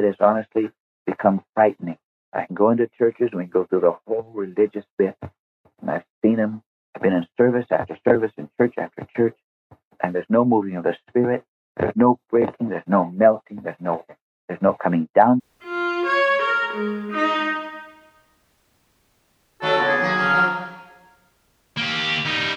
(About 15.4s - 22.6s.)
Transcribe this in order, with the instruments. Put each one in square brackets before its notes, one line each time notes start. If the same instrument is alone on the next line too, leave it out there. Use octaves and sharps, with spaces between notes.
[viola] F4
C#5
A#4
G#3
D#4
[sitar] D#3 G3 A3 [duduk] F#4 [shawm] A4 [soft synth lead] C#5
[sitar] A#2 C#3 [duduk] B3
[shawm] G#4
[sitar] D#2 A#3 F#4 [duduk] F#3
[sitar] C#3 C#4 [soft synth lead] F6
[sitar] F3
[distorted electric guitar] A#3 G4
G3 D#4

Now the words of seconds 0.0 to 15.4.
has honestly become frightening. I can go into churches and we can go through the whole religious bit, and I've seen them. I've been in service after service, in church after church, and there's no moving of the spirit. There's no breaking. There's no melting. There's no there's no coming down